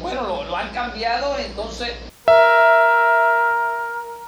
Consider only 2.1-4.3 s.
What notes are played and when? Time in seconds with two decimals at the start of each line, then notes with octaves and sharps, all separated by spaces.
2.28 A#4 E5